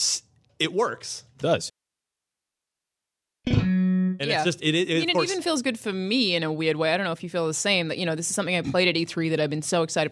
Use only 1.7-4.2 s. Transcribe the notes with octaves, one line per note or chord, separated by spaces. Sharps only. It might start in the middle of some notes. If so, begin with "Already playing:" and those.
B3
G#2
F#3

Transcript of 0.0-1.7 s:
it works does.